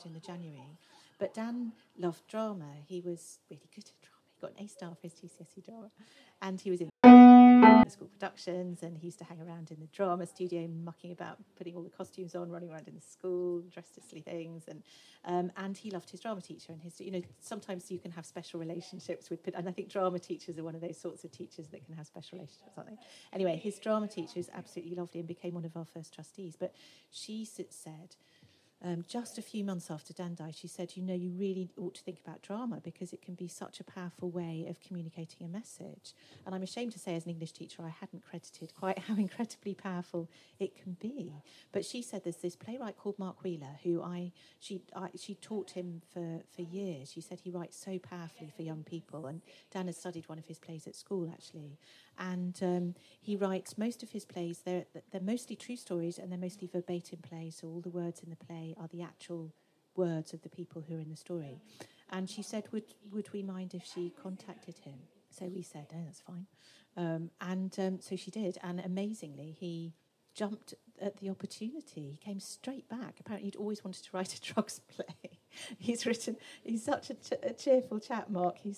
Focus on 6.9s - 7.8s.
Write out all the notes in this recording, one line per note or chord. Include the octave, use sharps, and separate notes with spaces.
B3
A3